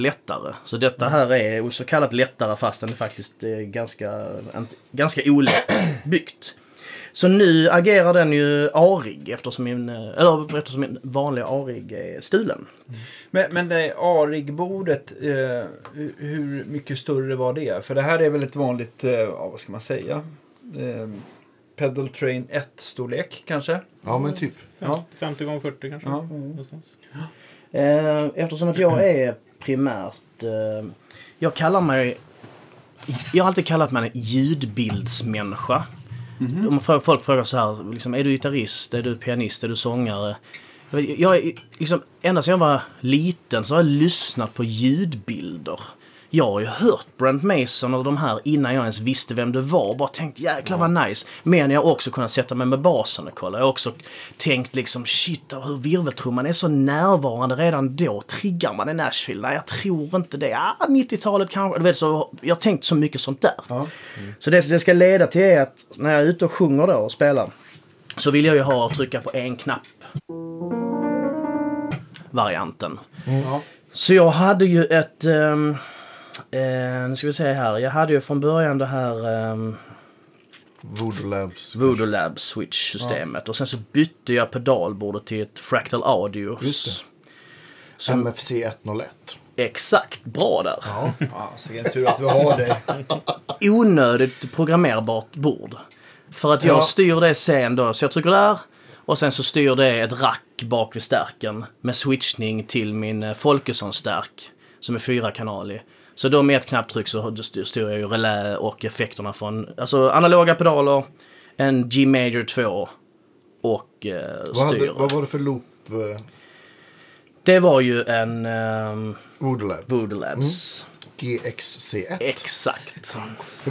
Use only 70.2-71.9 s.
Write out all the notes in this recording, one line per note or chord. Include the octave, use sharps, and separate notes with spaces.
E3
F3
A#3
C#4
D4
D4
C4
C#4
D#4
D4
D4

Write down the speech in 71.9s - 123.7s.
varianten. Ja. Så jag hade ju ett... ehm, eh, nu ska vi se här. Jag hade ju från början det här um, Voodoo Labs. Voodoo Lab Switch-systemet. Och sen så bytte jag pedalbordet till ett Fractal Audio. Som, MFC 101. exakt, bra där. Ja. Ja, är tur att vi har det. Onödigt programmerbart bord. För att jag Ja. styr det sen då. Så jag trycker där. Och sen så styr det ett rack bak vid stärken. Med switchning till min eh, Folkesson-stärk. Som är fyrakanalig. Så då med ett knapptryck så styr jag ju relä och effekterna från alltså analoga pedaler, en G Major 2 och eh, Vad, hade, vad var det för loop? Uh, Det var ju en um, Voodoo Lab. Voodoo Labs. GXC1. Exakt. Det